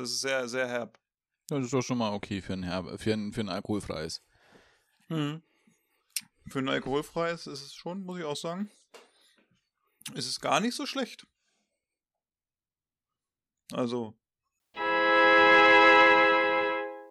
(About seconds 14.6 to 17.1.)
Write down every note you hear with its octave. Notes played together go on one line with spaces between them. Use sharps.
E4 G#4 C5 G#5 B5 E6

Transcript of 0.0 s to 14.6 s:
Es ist sehr, sehr herb. Das ist doch schon mal okay für ein, Herb, für ein, für ein alkoholfreies. Für ein alkoholfreies ist es schon, muss ich auch sagen. Es ist gar nicht so schlecht. Also,